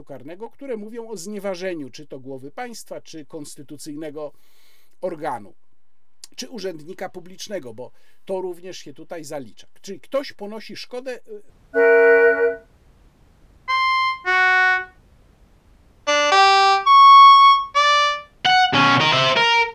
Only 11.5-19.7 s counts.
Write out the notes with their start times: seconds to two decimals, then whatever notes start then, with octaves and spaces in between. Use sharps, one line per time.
11.73 C#4 A#4 E5 F#6
13.69 C6
14.26 F#4
16.07 D4
16.32 G4
16.87 C#6
17.76 D5
18.46 F#5
18.74 B2 C#4
19.01 A#4 D#5
19.13 C5 E5
19.36 A#4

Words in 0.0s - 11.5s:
karnego, które mówią o znieważeniu czy to głowy państwa, czy konstytucyjnego organu czy urzędnika publicznego, bo to również się tutaj zalicza. Czyli ktoś ponosi szkodę. Y,